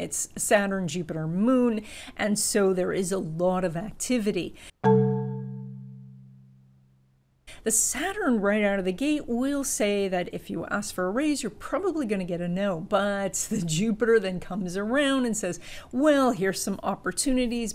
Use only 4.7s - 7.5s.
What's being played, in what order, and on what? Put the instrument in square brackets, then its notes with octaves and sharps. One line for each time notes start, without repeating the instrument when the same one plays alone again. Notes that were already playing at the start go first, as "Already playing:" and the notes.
[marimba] C3 G3 A4 A5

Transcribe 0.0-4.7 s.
It's Saturn, Jupiter, Moon, and so there is a lot of activity.